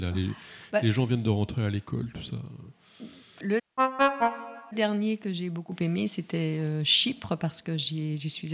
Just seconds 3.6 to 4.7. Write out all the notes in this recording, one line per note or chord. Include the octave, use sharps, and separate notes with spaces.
C4
C#4
A#3